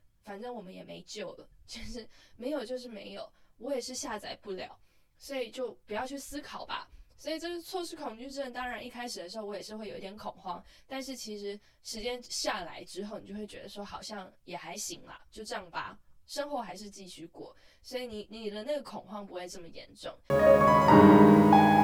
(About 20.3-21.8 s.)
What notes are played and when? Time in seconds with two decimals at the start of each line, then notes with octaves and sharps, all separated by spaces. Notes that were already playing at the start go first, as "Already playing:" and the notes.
Already playing: D#2 C#3 G#3 C#5
20.39 D#5
20.46 C#5
20.61 C#6
20.68 B5
20.81 B5
20.88 G2 D#3 G#3 A#5
21.53 G#5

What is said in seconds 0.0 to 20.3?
反正我们也没救了， 就是没有就是没有，我也是下载不了。所以就不要去思考吧。所以这是错失恐惧症。当然一开始的时候我也是会有一点恐慌，但是其实时间下来之后，你就会觉得说好像也还行啦，就这样吧，生活还是继续过。所以你你的那个恐慌不会这么严重。